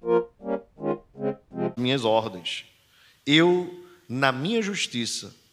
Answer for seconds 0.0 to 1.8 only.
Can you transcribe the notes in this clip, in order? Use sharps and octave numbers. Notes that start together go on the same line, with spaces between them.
F3 A#3 F4 A#4
G3 A#3 C#4
D#3 G#3 C#4 F4
C#3 G#3 C4
C3 F3 G#3 C4